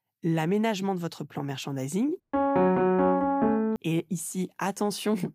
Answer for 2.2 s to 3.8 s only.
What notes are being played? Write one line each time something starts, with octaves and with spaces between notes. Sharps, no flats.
C#4
F#3
F#3
C#4
C#4
A3